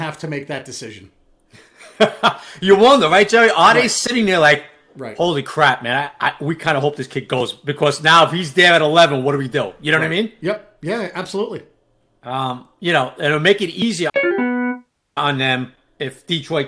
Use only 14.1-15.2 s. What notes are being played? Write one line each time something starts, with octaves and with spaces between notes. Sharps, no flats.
C#5
F4
G4
B3